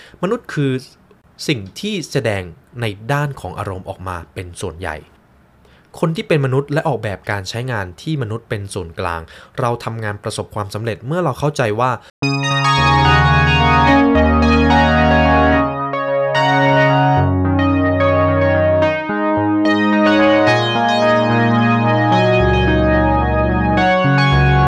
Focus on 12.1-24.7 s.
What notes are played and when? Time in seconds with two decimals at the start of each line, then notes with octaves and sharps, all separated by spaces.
12.22 C#3 D#6
12.43 A#5 D#6
12.51 C#3
12.64 G#5 C#6
12.77 D#2
13.05 D#2 F#5 A#5
13.32 D#2
13.47 F#5 A#5
13.60 A#3
13.87 C#4 D#5 G#5
14.15 D#2 D#5
14.42 A#3 D#5 G#5
14.70 A#3 F#5 A#5
14.98 C#4
15.11 C#5
15.25 C#4
15.52 C#3 D#5
15.79 C#3
15.93 C#5
16.08 C#3
16.35 C#3 F#5 A#5
16.62 C#3
16.77 D#5
16.90 C#4
17.17 F#2
17.45 D#3
17.59 D#5
17.73 D#3
18.00 D#3 C#5
18.28 D#3
18.41 C#5
18.55 D#3
18.82 D#4
19.09 G#3
19.37 G#2
19.65 G#2 D#5
19.93 D#4
20.06 C#5 F#5
20.19 G#3
20.47 A#2 D#5 G#5
20.75 A#3
20.88 D#5
21.02 D#4
21.30 A#2
21.57 A#2
21.84 A#2
22.11 F#3 D#5 G#5
22.40 C#2
22.53 D#5
22.68 D#4
22.94 F#3
23.21 F#3
23.49 F#3
23.77 F#3 C#5 F#5
24.04 C#3
24.18 G#5 C#6
24.32 C#2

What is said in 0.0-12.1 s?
มนุษย์คือสิ่งที่แสดงในด้านของอารมณ์ออกมาเป็นส่วนใหญ่คนที่เป็นมนุษย์และออกแบบการใช้งานที่มนุษย์เป็นศูนย์กลางเราทำงานประสบความสำเร็จเมื่อเราเข้าใจว่า